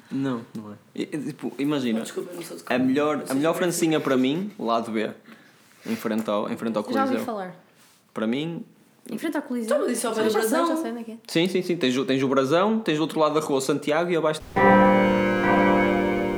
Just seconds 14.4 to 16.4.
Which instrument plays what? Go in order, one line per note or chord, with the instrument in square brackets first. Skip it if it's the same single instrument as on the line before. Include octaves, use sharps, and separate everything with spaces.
[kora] G2 G3 C4 G4 [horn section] A#2
[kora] G2 G3 C4 G4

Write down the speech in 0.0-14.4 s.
não, não é. E, Tipo, imagina, Desculpa, eu não sou de a melhor, não a melhor é francinha para mim, lado B, em frente ao, em frente ao Já ouvi Coliseu. falar. Para mim, Em frente ao Coliseu. Então, mas isso é ao pé do já sei, Brasão. já sei onde é que é. sim, sim, sim. Tens, o- tens o Brasão, tens do outro lado da rua o Santiago e abaixo